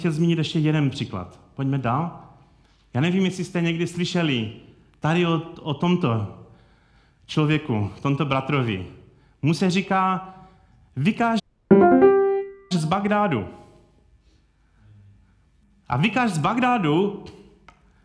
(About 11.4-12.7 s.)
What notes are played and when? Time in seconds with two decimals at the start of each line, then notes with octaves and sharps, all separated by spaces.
11.71 G3
11.81 F4
11.91 C4
12.02 G4